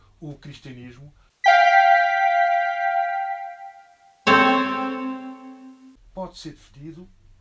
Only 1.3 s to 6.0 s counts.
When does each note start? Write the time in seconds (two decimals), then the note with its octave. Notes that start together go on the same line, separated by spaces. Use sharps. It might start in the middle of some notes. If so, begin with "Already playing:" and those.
1.44 F5 G5 B6
4.27 C4 A4 C#5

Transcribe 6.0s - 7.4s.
pode ser definido